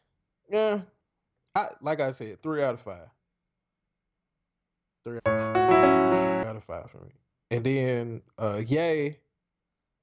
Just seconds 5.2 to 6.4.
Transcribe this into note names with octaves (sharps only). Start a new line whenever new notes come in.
A2 C#5
F#4
F#3 E4
C#4
F#3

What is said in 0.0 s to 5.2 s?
yeah, I like I said, three out of five. Three